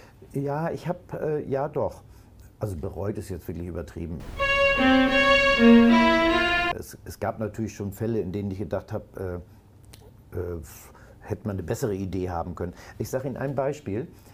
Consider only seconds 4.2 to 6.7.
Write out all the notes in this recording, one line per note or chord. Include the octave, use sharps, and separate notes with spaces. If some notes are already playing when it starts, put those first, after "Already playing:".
C#5
C4
C#5
A#3
E4
F4